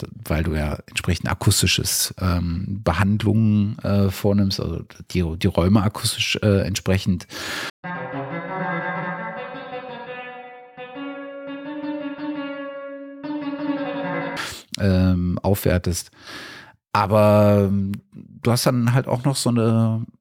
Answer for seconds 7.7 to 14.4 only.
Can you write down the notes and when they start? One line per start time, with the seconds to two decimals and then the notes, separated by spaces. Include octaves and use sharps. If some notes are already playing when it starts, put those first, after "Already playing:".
7.84 F3
7.95 B2
8.13 C3
8.30 E3
8.48 F#3
8.59 F3
8.70 E3
8.80 F3
8.95 F#3
9.01 F3
9.19 A3
9.36 B3
9.54 C4
9.72 B3
9.89 A#3
10.07 B3
10.77 B3
10.95 C#4
11.47 C#4
11.65 D4
11.82 D4
12.00 C#4
12.18 D4
12.35 C#4
13.24 D4
13.41 C#4
13.59 D4
13.67 C#4
13.76 C4
13.85 B3
13.94 A#3
14.03 F3
14.12 E3
14.21 A#3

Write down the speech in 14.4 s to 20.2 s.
ähm, aufwertest. Aber ähm, du hast dann halt auch noch so eine